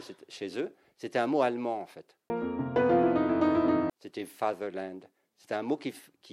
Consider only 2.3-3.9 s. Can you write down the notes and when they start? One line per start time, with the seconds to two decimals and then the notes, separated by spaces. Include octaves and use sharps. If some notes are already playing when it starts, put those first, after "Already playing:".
Already playing: F3 A#3 A#4
2.41 F2
2.59 C3
2.76 F2 B3 B4
2.89 F3 F4
2.94 F2
3.03 E4
3.11 F2 D#4
3.29 F2 E4
3.41 D#4
3.46 F2
3.55 E4
3.64 F2 D#4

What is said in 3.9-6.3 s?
c'était Fatherland. C'était un mot qui,